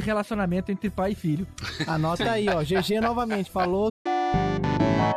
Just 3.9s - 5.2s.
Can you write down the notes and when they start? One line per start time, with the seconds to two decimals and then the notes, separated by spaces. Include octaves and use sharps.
4.06 D4 F4 F#5
4.34 G1 F3 G4
4.64 B2 D3 A5
4.80 A2 E3 C#4 E4 G4
4.98 C#5 D#5 F#5 G#5 A#5 C#6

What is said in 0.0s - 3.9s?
relacionamento entre pai e filho. Anota aí, ó. GG novamente falou